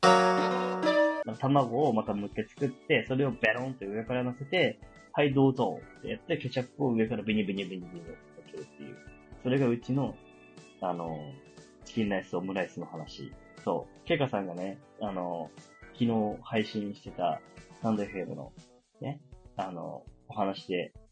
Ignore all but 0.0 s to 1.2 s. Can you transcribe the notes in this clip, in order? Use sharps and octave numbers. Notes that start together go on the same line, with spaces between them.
F#2 F#3 A#3 C#5
A3 B3 C#4
B3
D#4 D5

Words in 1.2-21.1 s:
卵をまたもう一回作って、それをベロンって上から乗せて、はい、どうぞってやって、ケチャップを上からビニビニビニビニってけるっていう。それがうちの、あの、チキンライス、オムライスの話。そう。ケイカさんがね、あの、昨日配信してた サンド FM の、ね、あの、お話で、